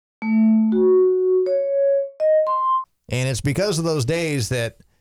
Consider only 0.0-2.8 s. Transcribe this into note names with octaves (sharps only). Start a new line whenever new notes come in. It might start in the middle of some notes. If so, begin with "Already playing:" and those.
A3
F#4
C#5
D#5
C6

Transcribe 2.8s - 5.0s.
And it's because of those days that